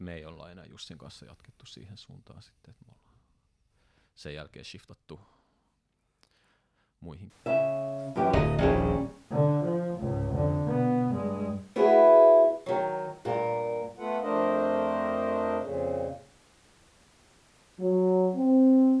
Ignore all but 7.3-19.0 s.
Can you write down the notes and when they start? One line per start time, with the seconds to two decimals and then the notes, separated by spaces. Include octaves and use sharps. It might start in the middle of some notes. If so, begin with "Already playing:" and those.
7.46 C#3 E5
8.16 F#2 E3 G4
8.33 D1 D#5
8.59 D#1 A#1 G3 C#4 G#4
9.31 D3
9.65 F3
10.00 C#2 G#2
10.31 F2 D3
10.64 B2 B3
11.11 G2 G#3
11.76 B3 E4 F#4 G#4
12.66 D#3 F#3
13.25 G2 A#2 A#4
13.97 A3 B3 F4 A4 B4 F#5
14.23 F2 A3 D4 A#4 C5 D#5
15.60 F2 A#2 C#3
17.79 F#3
18.35 C4